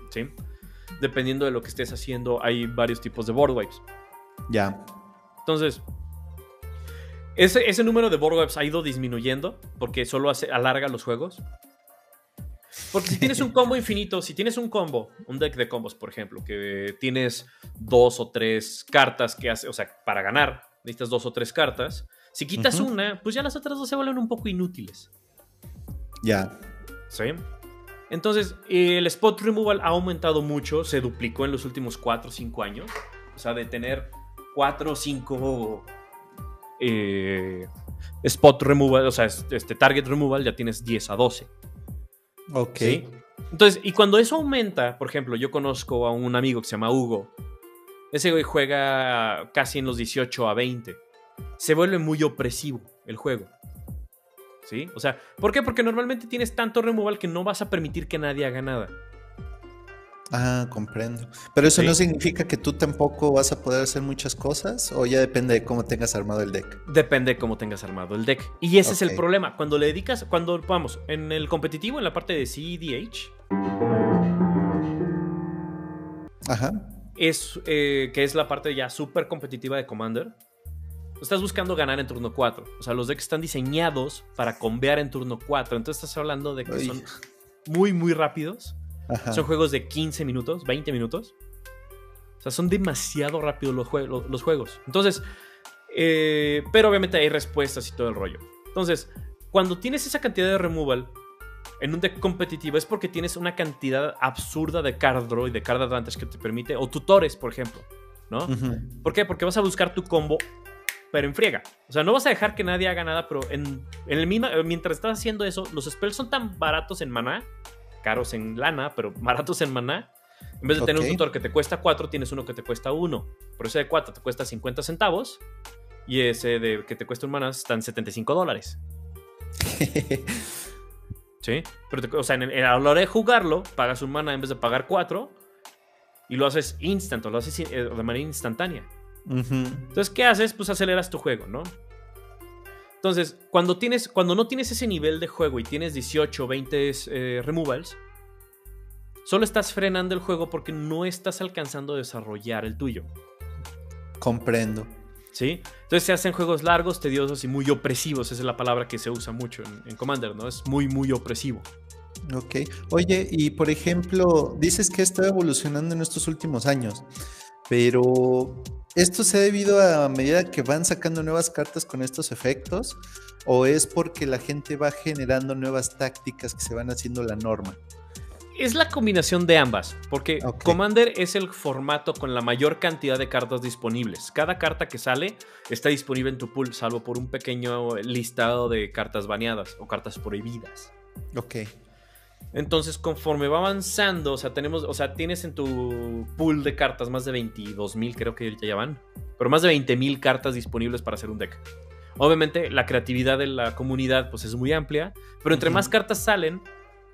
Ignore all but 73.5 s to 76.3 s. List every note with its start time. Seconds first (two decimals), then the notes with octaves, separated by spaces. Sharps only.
73.51 G2 G3
73.65 G2 G3
73.80 A#2 A#3
73.90 A2 A3
74.00 G2 G3
74.10 F2 F3
74.40 F2 F3
74.55 G2 G3
74.70 D#2 D#3
75.00 F3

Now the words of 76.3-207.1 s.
Ajá. Es, eh, que es la parte ya súper competitiva de Commander, estás buscando ganar en turno 4. O sea, los decks están diseñados para convear en turno 4. Entonces estás hablando de que son muy, muy rápidos. Son juegos de 15 minutos, 20 minutos sea, son demasiado rápidos los, los juegos. Entonces, eh, pero obviamente hay respuestas y todo el rollo. Entonces, cuando tienes esa cantidad de removal en un deck competitivo es porque tienes una cantidad absurda de card draw y de card advantage que te permite, o tutores, por ejemplo, ¿no? ¿Por qué? Porque vas a buscar tu combo, pero en friega. O sea, no vas a dejar que nadie haga nada, pero en, en el mismo, mientras estás haciendo eso, los spells son tan baratos en maná, caros en lana, pero baratos en maná, en vez de tener un tutor que te cuesta 4, tienes uno que te cuesta 1. Por ese de 4 te cuesta 50 centavos. Y ese de que te cuesta un maná están 75 dólares. ¿Sí? Pero o sea, a la hora de jugarlo, pagas un mana en vez de pagar 4. Y lo haces instant, lo haces eh, de manera instantánea. Entonces, ¿qué haces? Pues aceleras tu juego, ¿no? Entonces, cuando, tienes, cuando no tienes ese nivel de juego y tienes 18 o 20 eh, removals, Solo estás frenando el juego porque no estás alcanzando a desarrollar el tuyo. Comprendo. ¿Sí? Entonces se hacen juegos largos, tediosos y muy opresivos. Esa es la palabra que se usa mucho en, Commander, ¿no? Es muy, muy opresivo. Ok. Oye, y por ejemplo, dices que está evolucionando en estos últimos años, pero ¿esto se ha debido a medida que van sacando nuevas cartas con estos efectos? ¿O es porque la gente va generando nuevas tácticas que se van haciendo la norma? Es la combinación de ambas, porque Commander es el formato con la mayor cantidad de cartas disponibles. Cada carta que sale está disponible en tu pool, salvo por un pequeño listado de cartas baneadas o cartas prohibidas. Ok. Entonces, conforme va avanzando, o sea, tenemos, o sea, tienes en tu pool de cartas más de 22 mil, creo que ya van, pero más de 20 mil cartas disponibles para hacer un deck. Obviamente la creatividad de la comunidad pues es muy amplia, pero entre más cartas salen,